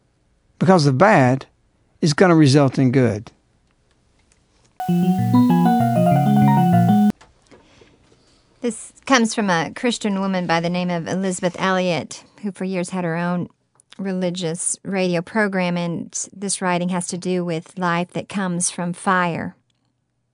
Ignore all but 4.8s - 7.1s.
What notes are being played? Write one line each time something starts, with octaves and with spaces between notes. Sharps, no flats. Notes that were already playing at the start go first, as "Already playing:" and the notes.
Already playing: F#5
F3
F#3
A#2
B3 B5
F3 G#5
A#3 F#5
B2 F5
F3 D#5
F5
C#3 F#5
G#3 F#5
F#5
C#3
A#5
F3 F#5
A#2 F5
G#3 F#5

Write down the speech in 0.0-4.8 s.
because the bad is going to result in good.